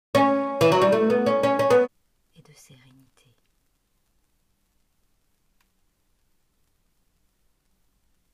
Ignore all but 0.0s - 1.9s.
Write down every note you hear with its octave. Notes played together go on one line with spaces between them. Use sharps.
C#4
E3
F#3
G3
A3
B3
C#4
C#4
C#4
B3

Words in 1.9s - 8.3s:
et de sérénité.